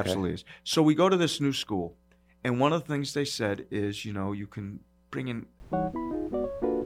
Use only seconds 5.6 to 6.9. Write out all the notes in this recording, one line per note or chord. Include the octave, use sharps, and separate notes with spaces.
E3 G3 D#4 C#5 F#5
B3 E4 B5
D#4 F4 G#4
G#3 B3 F#4 D5
C#5
A#3 D4 F4 F#4 A4 B4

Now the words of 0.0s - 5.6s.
absolutely is. So we go to this new school, and one of the things they said is, you know, you can bring in